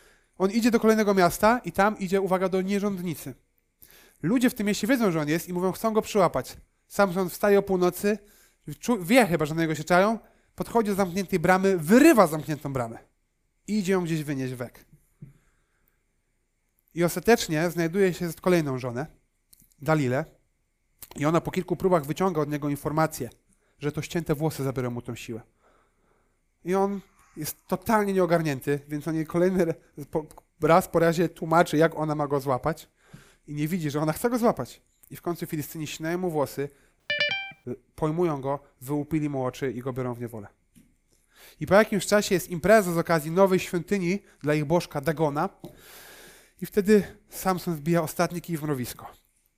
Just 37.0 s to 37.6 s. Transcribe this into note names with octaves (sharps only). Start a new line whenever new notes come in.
D5
D5
G5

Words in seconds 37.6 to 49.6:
pojmują go, wyłupili mu oczy i go biorą w niewolę. I po jakimś czasie jest impreza z okazji nowej świątyni dla ich bożka Dagona i wtedy Samson wbija ostatni kij w mrowisko